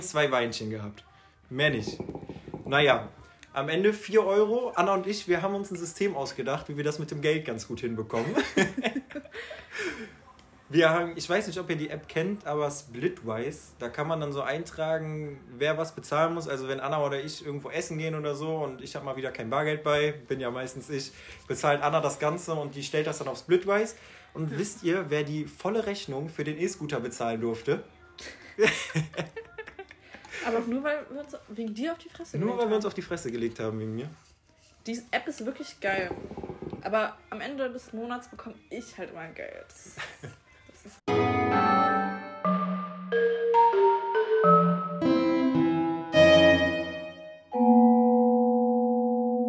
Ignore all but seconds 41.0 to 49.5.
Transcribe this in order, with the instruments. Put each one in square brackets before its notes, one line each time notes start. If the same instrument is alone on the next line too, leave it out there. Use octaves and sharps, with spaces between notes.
[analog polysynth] F#2 A2 [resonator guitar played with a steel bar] B3 G#4
[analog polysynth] G3 C#4 D4 [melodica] A4 G5 A5
[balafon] F#3
A#4
A#5
G4
A4
F3
[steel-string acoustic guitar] C4 E4
E3
[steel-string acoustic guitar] F2 E3 C#4 [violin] D#5
[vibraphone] A#3 B3 B4 F#5 G#5